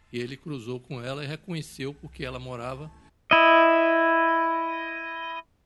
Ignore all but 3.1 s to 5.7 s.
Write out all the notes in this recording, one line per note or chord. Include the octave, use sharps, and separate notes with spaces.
E4 D#5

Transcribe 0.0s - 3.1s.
E ele cruzou com ela e reconheceu porque ela morava